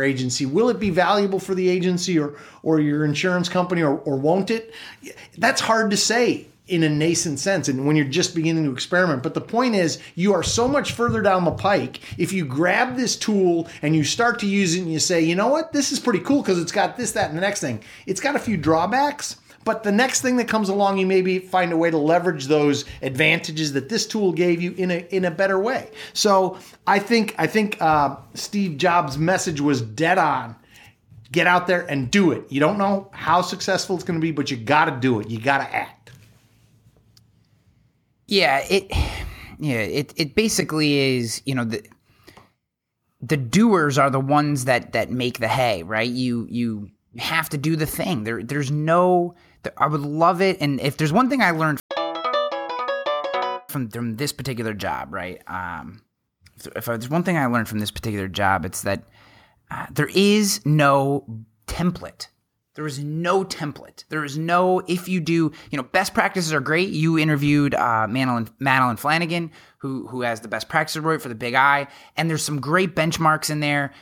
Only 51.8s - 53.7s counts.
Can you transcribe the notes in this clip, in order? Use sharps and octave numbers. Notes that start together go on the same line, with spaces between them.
C#5
E3 D5
E5
B3
D5
E3 C#5
B4
B3
C#5
D3 D5
C#5
F#3 B3
B4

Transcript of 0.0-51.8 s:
agency. Will it be valuable for the agency or or your insurance company or, or won't it? That's hard to say in a nascent sense and when you're just beginning to experiment. But the point is, you are so much further down the pike. If you grab this tool and you start to use it and you say, you know what, this is pretty cool because it's got this, that, and the next thing, it's got a few drawbacks but the next thing that comes along, you maybe find a way to leverage those advantages that this tool gave you in a in a better way. So I think I think uh, Steve Jobs' message was dead on. Get out there and do it. You don't know how successful it's going to be, but you got to do it. You got to act. Yeah, it yeah, it it basically is, you know, the the doers are the ones that that make the hay, right? You you have to do the thing. There there's no I would love it. And if there's one thing I learned